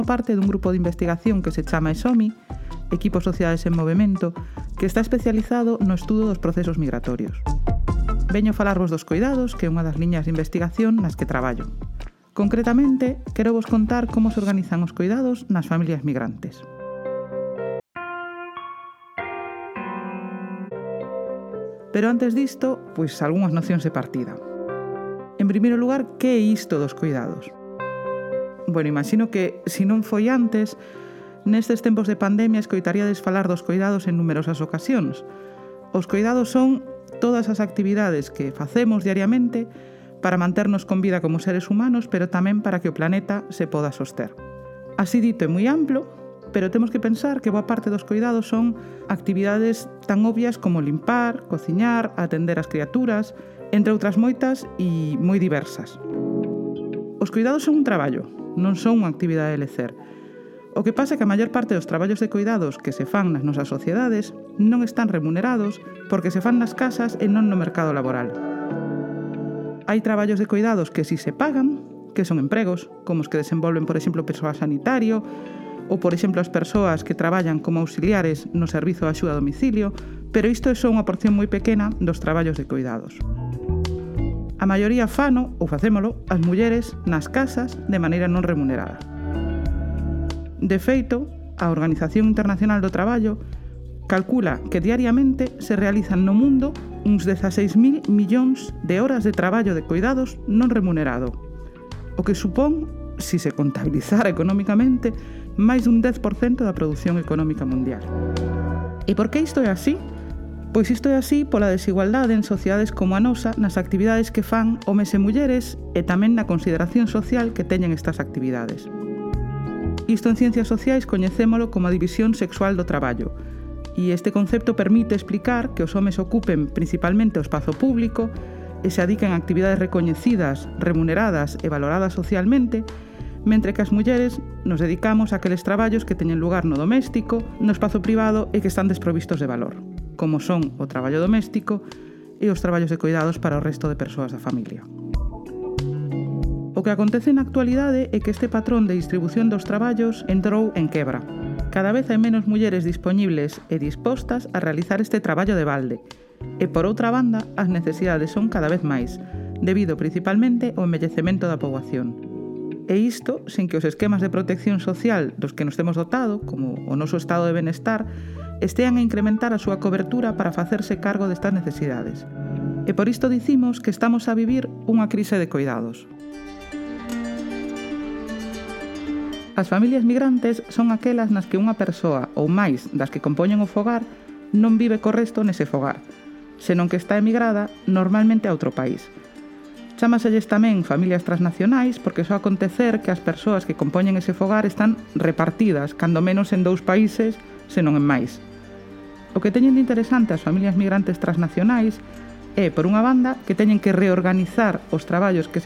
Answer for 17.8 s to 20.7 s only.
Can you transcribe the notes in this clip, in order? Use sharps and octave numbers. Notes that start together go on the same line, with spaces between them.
F4
C#6
F4 G4 A#4 F5
F#3 G3 A#3 B4 C5